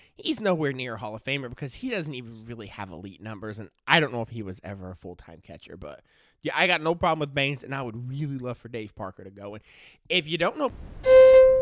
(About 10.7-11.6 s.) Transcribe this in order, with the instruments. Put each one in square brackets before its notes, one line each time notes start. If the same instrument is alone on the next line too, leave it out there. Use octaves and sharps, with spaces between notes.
[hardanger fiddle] C5